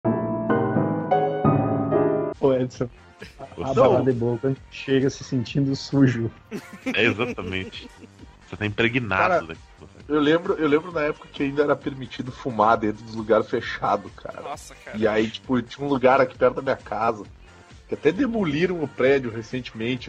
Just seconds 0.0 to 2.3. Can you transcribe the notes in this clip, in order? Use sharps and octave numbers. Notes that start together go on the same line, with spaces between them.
A#1 A3 A#3 E4
A2 C3 D#4 A#4 C6 F#6
D#3 E3 C4 E4
G#4 C#5 F#5
G#1 D#2 A2 C#3 D4 D#6
D4 E4 F4 G4 G#4 D#5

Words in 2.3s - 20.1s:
Ô Edson, a, a balada é boa quando chega se sentindo sujo. É exatamente. Você tá impregnado Cara, daquilo. Eu lembro, eu lembro na época que ainda era permitido fumar dentro dos lugares fechados, cara. Nossa, cara. E aí, tipo, tinha um lugar aqui perto da minha casa. Que até demoliram o prédio recentemente.